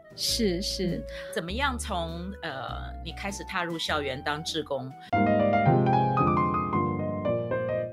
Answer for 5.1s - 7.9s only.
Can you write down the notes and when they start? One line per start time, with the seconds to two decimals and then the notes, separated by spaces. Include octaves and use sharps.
5.13 G#2 G3 A#3 F5
5.26 D#5
5.39 D5
5.53 F5
5.66 C3 F3 G#3 G5
5.86 G5
5.93 G#5
6.17 F2 D3 G#3 D#6
6.27 D6
6.37 C6
6.54 D#6
6.72 G2 D3 F3 A#3 C6
6.99 D#5
7.25 A#2 F3 A#3 D5
7.51 C5
7.69 D#5